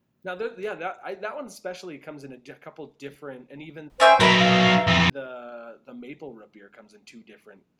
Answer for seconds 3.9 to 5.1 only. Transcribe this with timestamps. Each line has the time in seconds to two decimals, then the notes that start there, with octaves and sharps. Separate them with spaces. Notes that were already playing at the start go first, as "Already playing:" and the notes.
4.00 C#4 C5 E5 G5
4.20 F#3 D#4 A#4 B4 E5 B5
4.39 F5
4.87 F2 E3